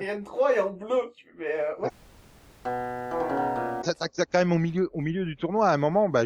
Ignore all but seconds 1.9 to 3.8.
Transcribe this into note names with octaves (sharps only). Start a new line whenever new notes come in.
B2
E3
D#3
C#3
B2
A#2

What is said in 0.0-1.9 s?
Saiyan 3 et en bleu. Tu- Mais, euh, ouais.